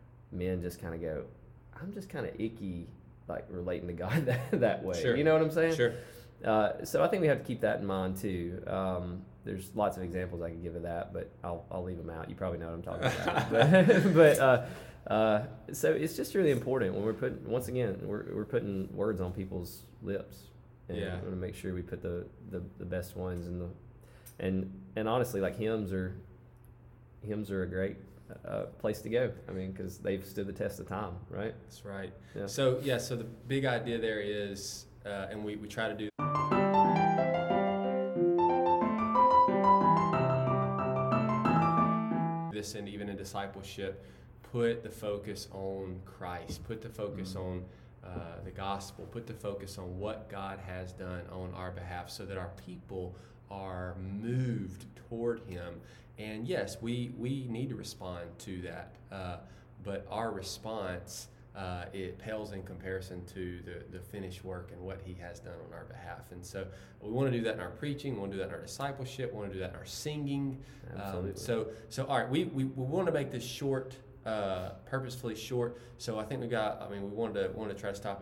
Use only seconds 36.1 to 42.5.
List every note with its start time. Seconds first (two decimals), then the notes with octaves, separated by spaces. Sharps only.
36.18 D3 D6
36.35 C6
36.51 G3 E6
36.74 A5
36.84 E3
36.96 G5
37.17 C4 E5
37.34 F5
37.50 G3 F5
37.67 F5
37.84 C4
38.16 F3
38.38 A5
38.49 C4 G5
38.66 A5
38.81 A3 C6
38.98 D6
39.14 C4 B5
39.31 B5
39.48 G3
39.64 B5
39.81 E3 B5
39.97 C6
40.13 C3 E6
40.30 E6
40.47 G3 D6
40.62 D6
40.78 C3 E6
40.96 D6
41.11 A3 E6
41.29 C6
41.45 E3 E6
41.56 E6
41.62 D6
41.77 A3 D6
42.11 E3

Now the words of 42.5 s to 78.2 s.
this in even in discipleship, put the focus on Christ, put the focus Mm-hmm. on uh, the gospel, put the focus on what God has done on our behalf, so that our people are moved toward Him. And yes, we we need to respond to that, uh, but our response. Uh, it pales in comparison to the, the finished work and what he has done on our behalf. And so we want to do that in our preaching, we want to do that in our discipleship, we want to do that in our singing. Um, Absolutely. so, so all right, we, we, we want to make this short, uh, purposefully short. So I think we got, I mean, we wanted to, wanted to try to stop